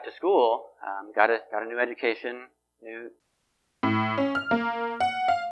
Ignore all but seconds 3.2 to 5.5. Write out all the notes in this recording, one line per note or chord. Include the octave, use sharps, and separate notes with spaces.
A2
C#4
F6
A#3
F#5
F5